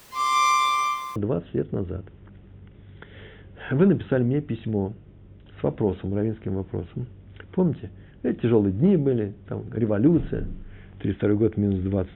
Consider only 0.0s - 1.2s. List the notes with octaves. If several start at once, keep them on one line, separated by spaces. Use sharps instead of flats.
C6 D6